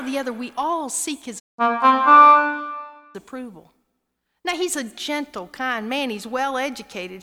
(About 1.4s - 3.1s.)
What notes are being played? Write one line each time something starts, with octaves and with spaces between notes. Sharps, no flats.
A#3
C4
D4